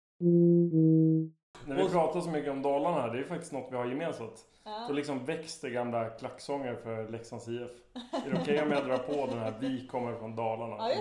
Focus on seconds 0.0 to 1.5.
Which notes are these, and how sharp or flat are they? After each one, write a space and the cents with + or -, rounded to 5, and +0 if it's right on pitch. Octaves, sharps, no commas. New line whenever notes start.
F3 -25
D#3 +45